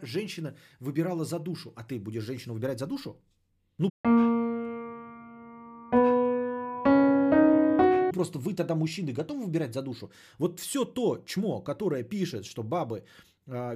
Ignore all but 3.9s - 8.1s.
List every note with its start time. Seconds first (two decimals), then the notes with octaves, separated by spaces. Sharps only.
4.05 A#3
5.92 B3
6.85 C#4
7.32 D#4
7.79 F#4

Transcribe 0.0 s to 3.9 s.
женщина выбирала за душу, а ты будешь женщину выбирать за душу? Ну